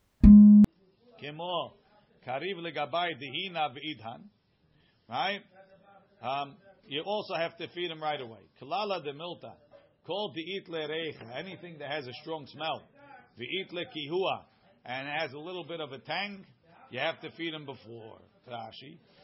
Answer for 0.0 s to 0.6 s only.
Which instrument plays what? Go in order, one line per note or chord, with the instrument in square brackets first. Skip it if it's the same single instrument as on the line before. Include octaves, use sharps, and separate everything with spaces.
[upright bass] G#3